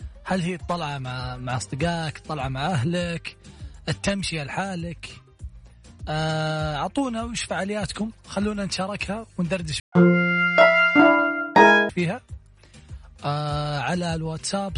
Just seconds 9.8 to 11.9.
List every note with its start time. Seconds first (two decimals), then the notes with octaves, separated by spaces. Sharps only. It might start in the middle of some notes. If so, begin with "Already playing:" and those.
9.95 F3 F5
10.58 E5 B5
10.96 D4 E4
11.56 G#3 E4 A#4 G#5 A#5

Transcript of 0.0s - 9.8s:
هل هي الطلعة مع مع أصدقائك الطلعة مع أهلك التمشية لحالك؟ آه، أعطونا وش فعالياتكم خلونا نشاركها وندردش